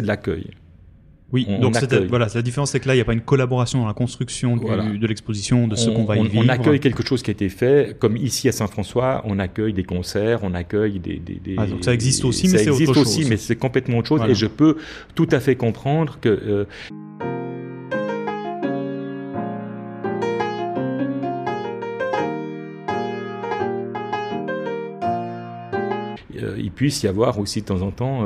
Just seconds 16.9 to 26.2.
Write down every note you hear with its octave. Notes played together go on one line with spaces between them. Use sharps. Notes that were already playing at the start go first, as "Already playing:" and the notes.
Already playing: D#3 G#3
C3 F3 A#3 A#4
D#3 G#3 C5
A#4
G#4
F4
C#3 G3 A#3 C#4
A#2 F3 G#3
A#2 F3 G#3 G4
A#4
G#4
F4
C3 G3 A#3 C4
C#4
F4
A#2 G3 A#3 G#4
A#4
A#4
C5
G#4
D#3 G3 A#3 A#4
A#2 G3 A#3 G#4
A#4
G#4
A#2 G3 A#3 G4
G#4
G#4
D#3 G3 A#3
C5
A#4
A#2 F3 A#3 F4
A#2 G#3 G4
G#4